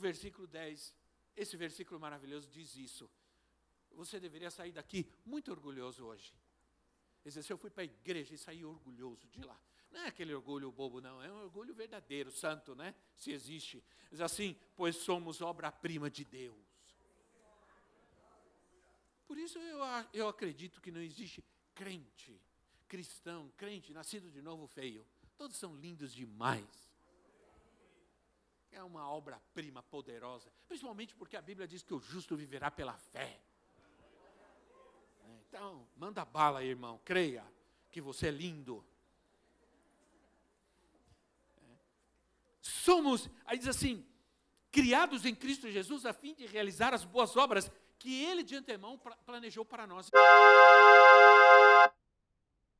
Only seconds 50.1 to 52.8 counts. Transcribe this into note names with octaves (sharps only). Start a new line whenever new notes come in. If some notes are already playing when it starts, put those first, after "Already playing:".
G#4 C5 F5